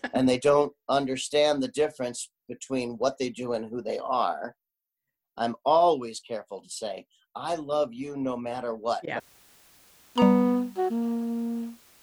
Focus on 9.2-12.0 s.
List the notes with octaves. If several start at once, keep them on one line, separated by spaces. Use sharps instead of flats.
G3 B3 A#5
F#4
A#3